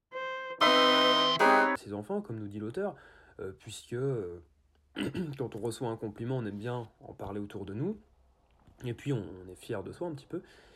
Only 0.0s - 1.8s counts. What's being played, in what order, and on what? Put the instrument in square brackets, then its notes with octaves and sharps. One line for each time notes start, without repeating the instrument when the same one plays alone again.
[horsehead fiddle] C5
[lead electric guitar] E3 C6 [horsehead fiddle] C4 B4 [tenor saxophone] D#4 [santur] E5 B5
[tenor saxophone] G#3 [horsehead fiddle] C4 C#5 [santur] D#4 G4 B4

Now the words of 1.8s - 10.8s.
ses enfants, comme nous dit l'auteur, euh, puisque euh, quand on reçoit un compliment, on aime bien en parler autour de nous. Et puis, on, est fier de soi un petit peu.